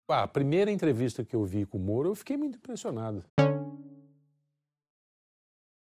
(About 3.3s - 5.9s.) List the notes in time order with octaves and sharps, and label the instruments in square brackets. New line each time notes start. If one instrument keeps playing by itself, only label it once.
[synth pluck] D3 C#4